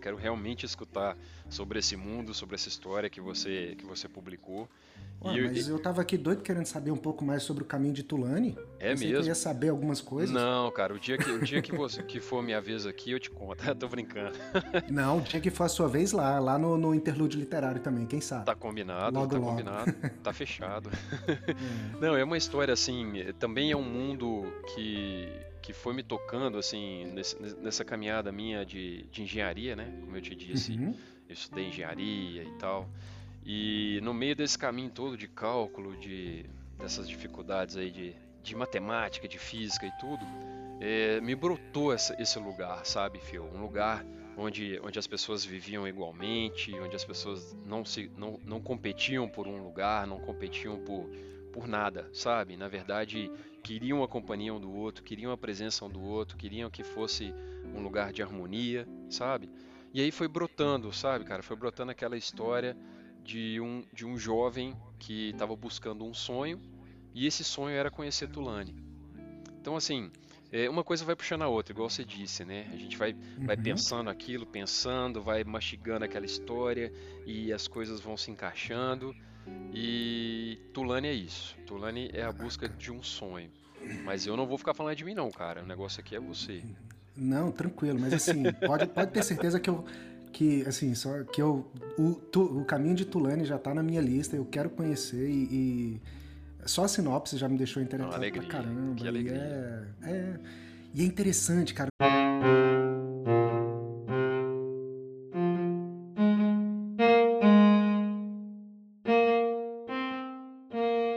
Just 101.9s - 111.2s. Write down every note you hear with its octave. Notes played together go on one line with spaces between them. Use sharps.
C#3
C3
A#2
C3
F3
G#3
A#3
G#3
A#3
C4
A#3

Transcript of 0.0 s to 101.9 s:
Eu quero realmente escutar sobre esse mundo, sobre essa história que você que você publicou. Ué, eu- mas eu tava aqui doido querendo saber um pouco mais sobre o caminho de Tulane. É Pensei que mesmo? Eu ia saber algumas coisas. Não, cara, o dia que, o dia que, você, que for minha vez aqui, eu te conto. tô brincando. Não, tinha que for a sua vez lá, lá no, no interlúdio literário também, quem sabe? Tá combinado, Logo, tá logo. combinado, tá fechado. Não, é uma história assim, é- também é um mundo que, que foi me tocando assim nessa caminhada minha de, de engenharia, né? Como eu te disse, Uhum. eu estudei engenharia e tal. E no meio desse caminho todo de cálculo, de dessas dificuldades aí de, de matemática, de física e tudo, é, me brotou essa- esse lugar, sabe, Phil? Um lugar onde, onde as pessoas viviam igualmente, onde as pessoas não, se, não, não competiam por um lugar, não competiam por, por nada, sabe? Na verdade, queriam a companhia um do outro, queriam a presença um do outro, queriam que fosse um lugar de harmonia, sabe? E aí foi brotando, sabe, cara? Foi brotando aquela história de um, de um jovem que estava buscando um sonho e esse sonho era conhecer Tulane. Então, assim, é, uma coisa vai puxando a outra, igual você disse, né? A gente vai, vai Uhum. pensando aquilo, pensando, vai mastigando aquela história e as coisas vão se encaixando. E Tulane é isso. Tulane é a busca de um sonho. Mas eu não vou ficar falando de mim, não, cara. O negócio aqui é você. Não, tranquilo, mas assim, pode, pode ter certeza que eu. Que, assim, só que eu. O, tu- o caminho de Tulane já tá na minha lista, eu quero conhecer e. e só a sinopse já me deixou interessado alegria, pra caramba. que e alegria. é, é. E é interessante, cara.